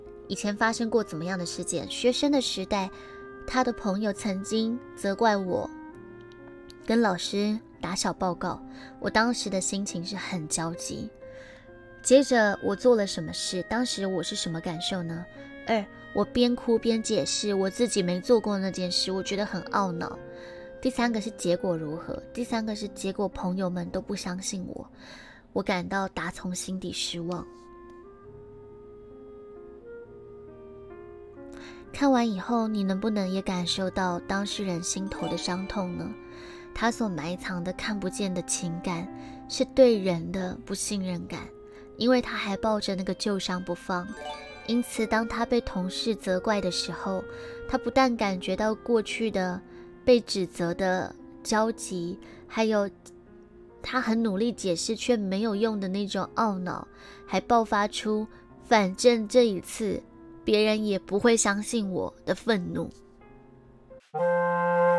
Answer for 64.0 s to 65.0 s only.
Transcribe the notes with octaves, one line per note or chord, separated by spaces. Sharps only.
D#3
F3 C5